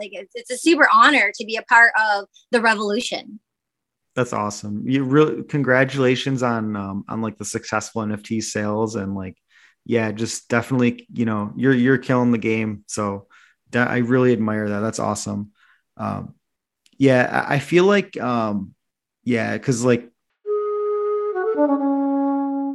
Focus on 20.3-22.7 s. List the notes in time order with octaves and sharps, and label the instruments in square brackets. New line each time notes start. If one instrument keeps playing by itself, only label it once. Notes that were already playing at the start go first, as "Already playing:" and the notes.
[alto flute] G#4
F#4
A4
D4
C#4
C#4